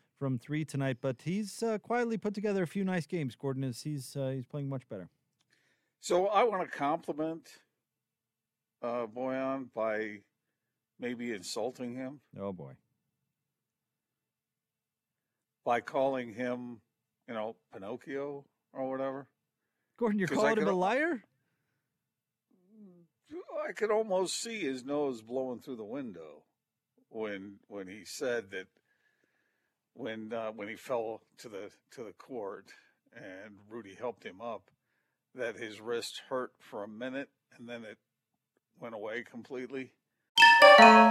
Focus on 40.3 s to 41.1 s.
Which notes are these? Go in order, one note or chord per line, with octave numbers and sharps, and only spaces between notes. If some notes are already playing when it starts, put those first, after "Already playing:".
A#5 A6 E7 G7
C#5 D5 G5 A6
A3 F5 A#5 D#7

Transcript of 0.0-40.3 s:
from three tonight, but he's uh, quietly put together a few nice games. Gordon is he's uh, he's playing much better. So I want to compliment uh, Bojan by maybe insulting him Oh boy, by calling him, you know, Pinocchio or whatever. Gordon, you're calling him a liar. I could almost see his nose blowing through the window when when he said that when uh, when he fell to the to the court and Rudy helped him up that his wrist hurt for a minute and then it went away completely.